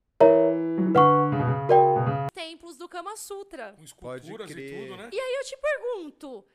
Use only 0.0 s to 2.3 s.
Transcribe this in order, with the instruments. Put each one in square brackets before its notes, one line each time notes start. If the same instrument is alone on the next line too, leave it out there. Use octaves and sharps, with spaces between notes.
[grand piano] E3 [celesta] A#4 C#5 E5 A#5
[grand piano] F#3
E3
[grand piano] D3 [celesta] B4 F#5 C#6
[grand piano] C#3
B2
C#3
[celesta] F#4 A#4 D5 G5
[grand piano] B2
C#3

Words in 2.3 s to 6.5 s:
templos do Kama Sutra. com esculturas e crer. tudo, né? E aí eu te pergunto,